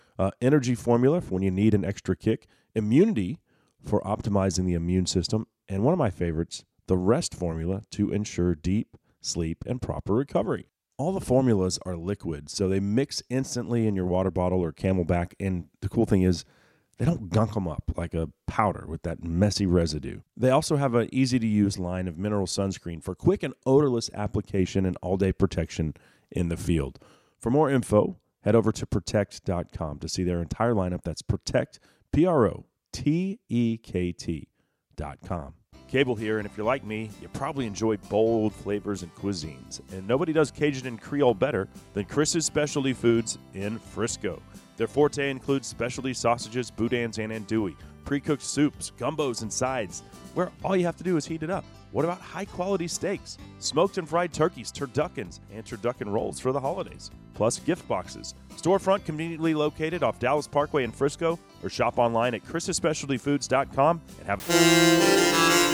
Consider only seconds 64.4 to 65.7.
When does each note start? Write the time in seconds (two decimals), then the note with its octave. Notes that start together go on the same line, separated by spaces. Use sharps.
64.49 E3 F3
64.99 D3 G3
65.16 F3
65.32 E3
65.49 F3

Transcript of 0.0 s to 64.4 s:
Uh, energy formula for when you need an extra kick. Immunity for optimizing the immune system. And one of my favorites, the rest formula to ensure deep sleep and proper recovery. All the formulas are liquid, so they mix instantly in your water bottle or CamelBak. And the cool thing is, they don't gunk them up like a powder with that messy residue. They also have an easy to use line of mineral sunscreen for quick and odorless application and all day protection in the field. For more info, head over to protekt.com to see their entire lineup. That's protekt, P R O T E K T dot com. Cable here, and if you're like me, you probably enjoy bold flavors and cuisines. And nobody does Cajun and Creole better than Chris's Specialty Foods in Frisco. Their forte includes specialty sausages, boudins, and andouille, pre cooked soups, gumbos, and sides, where all you have to do is heat it up. What about high quality steaks, smoked and fried turkeys, turduckens, and turducken rolls for the holidays? Plus gift boxes. Storefront conveniently located off Dallas Parkway in Frisco, or shop online at chrisspecialtyfoods.com and have